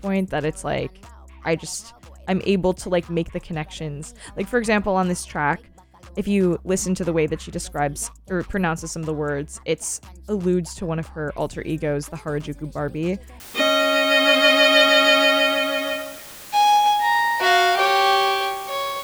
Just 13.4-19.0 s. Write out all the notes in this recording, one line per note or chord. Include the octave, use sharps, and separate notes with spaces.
C#4 D#5
G#5
A#5
F#4 F5
G4 C#5
C#5